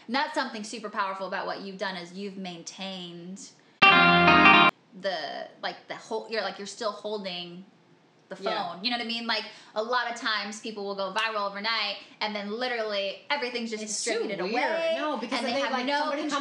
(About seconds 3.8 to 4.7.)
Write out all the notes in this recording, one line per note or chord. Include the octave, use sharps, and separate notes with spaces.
G4
F2 F4
D#3 G#3 D#4
G4
F4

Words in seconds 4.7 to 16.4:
the like the whole. You're like you're still holding the phone. Yeah. You know what I mean? Like a lot of times people will go viral overnight and then literally everything's just It's distributed away. No, because they, they, have like no somebody control.